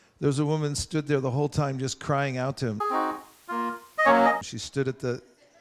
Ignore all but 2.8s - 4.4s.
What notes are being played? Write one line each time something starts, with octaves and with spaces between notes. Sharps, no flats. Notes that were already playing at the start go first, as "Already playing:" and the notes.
Already playing: G#4
C4 D#4 F#4
A#3 F4
D#5
F#3 A#3 C#4 C#5
D#5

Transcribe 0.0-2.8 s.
there was a woman stood there the whole time just crying out to him.